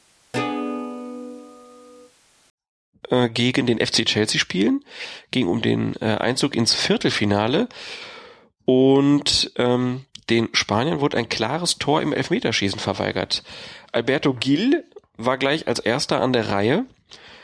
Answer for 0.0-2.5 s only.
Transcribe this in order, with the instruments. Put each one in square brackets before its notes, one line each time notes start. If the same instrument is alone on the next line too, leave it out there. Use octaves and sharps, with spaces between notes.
[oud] B3 D4 G#4